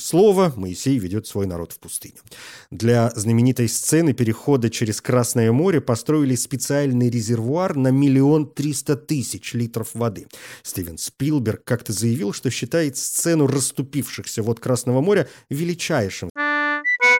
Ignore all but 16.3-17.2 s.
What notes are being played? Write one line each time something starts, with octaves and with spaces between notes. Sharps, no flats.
D4
B6
B4 C#7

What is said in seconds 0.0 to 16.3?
Слово, Моисей ведет свой народ в пустыню. Для знаменитой сцены перехода через Красное море построили специальный резервуар на миллион триста тысяч литров воды. Стивен Спилберг как-то заявил, что считает сцену расступившихся вод Красного моря величайшим